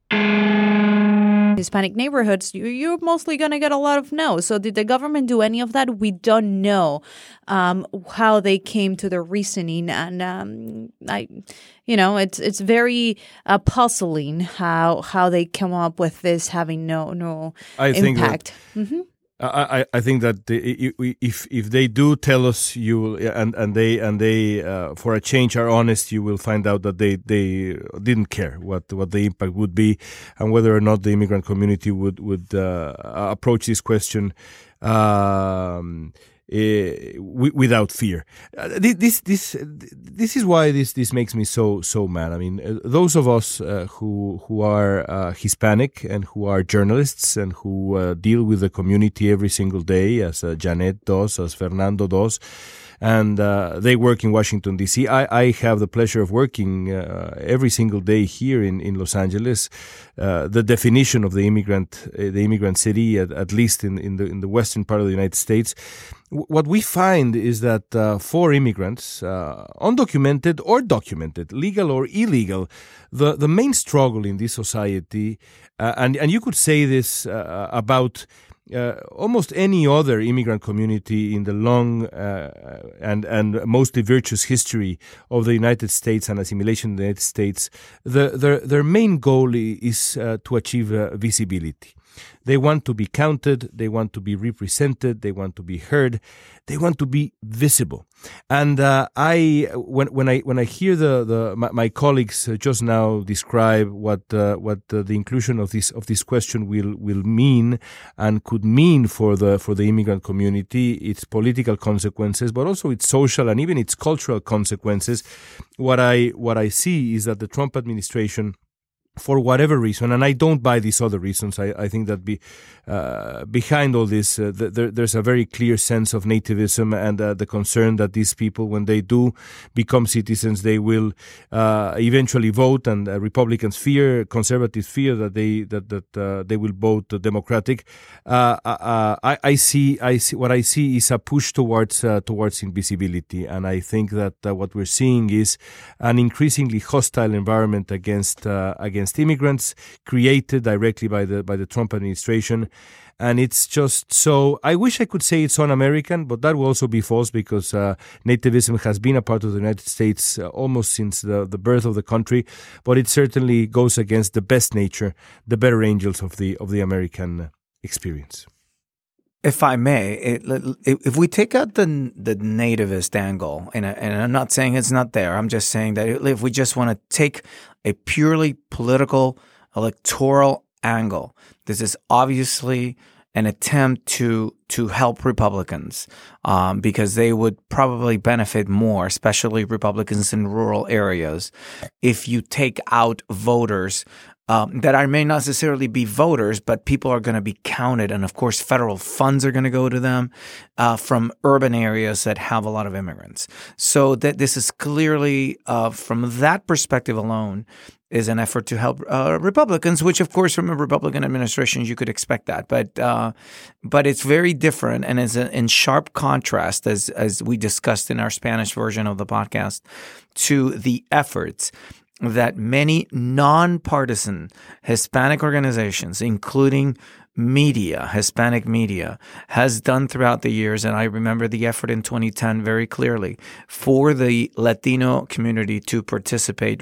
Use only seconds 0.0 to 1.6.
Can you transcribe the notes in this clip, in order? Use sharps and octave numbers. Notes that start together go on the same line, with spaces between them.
G#3 A4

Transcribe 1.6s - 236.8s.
Hispanic neighborhoods, you're mostly going to get a lot of no. So did the government do any of that? We don't know um, how they came to their reasoning, and um, I, you know, it's it's very uh, puzzling how how they come up with this having no no I impact. Think that, mm-hmm. I, I think that if if they do tell us you and and they and they uh, for a change are honest, you will find out that they they didn't care what what the impact would be and whether or not the immigrant community would would uh, approach this question. Um, without fear. Uh, this this this is why this this makes me so so mad. I mean, uh, those of us uh, who who are uh, Hispanic and who are journalists and who uh, deal with the community every single day, as Janet does, as Fernando does and uh, they work in Washington D.C. I, I have the pleasure of working uh, every single day here in, in Los Angeles. Uh, the definition of the immigrant uh, the immigrant city, at, at, least in, in the in the western part of the United States, what we find is that uh, for immigrants, uh, undocumented or documented, legal or illegal, the the main struggle in this society, and and you could say this about uh, almost any other immigrant community in the long uh, and and mostly virtuous history of the United States and assimilation in the United States, the, their their main goal is uh, to achieve uh, visibility. They want to be counted. They want to be represented. They want to be heard. They want to be visible. And uh, I, when when I when I hear the the my, my colleagues just now describe what uh, what uh, the inclusion of this of this question will will mean and could mean for the for the immigrant community, its political consequences, but also its social and even its cultural consequences. What I what I see is that the Trump administration for whatever reason, and I don't buy these other reasons. I, I think that be, uh, behind all this, uh, there, there's a very clear sense of nativism and uh, the concern that these people, when they do become citizens, they will uh, eventually vote. And uh, Republicans fear, conservatives fear that they that that uh, they will vote Democratic. I, I, see, I see what I see is a push towards towards invisibility, and I think that what we're seeing is an increasingly hostile environment against against against immigrants created directly by the by the Trump administration. And it's just so i wish i could say it's un-american but that will also be false because uh, nativism has been a part of the united states uh, almost since the, the birth of the country. But it certainly goes against the best nature the better angels of the of the american experience if I may, it, if we take out the the nativist angle, and, and I'm not saying it's not there, I'm just saying that if we just want to take a purely political electoral angle, this is obviously an attempt to to help Republicans um, because they would probably benefit more, especially Republicans in rural areas, if you take out voters um, that are may not necessarily be voters, but people are going to be counted, and of course, federal funds are going to go to them uh, from urban areas that have a lot of immigrants. So that this is clearly, uh, from that perspective alone, is an effort to help uh, Republicans, which, of course, from a Republican administration, you could expect that. But uh, but it's very different and is in sharp contrast, as as we discussed in our Spanish version of the podcast, to the efforts that many nonpartisan Hispanic organizations, including media, Hispanic media, has done throughout the years. And I remember the effort in 2010 very clearly for the Latino community to participate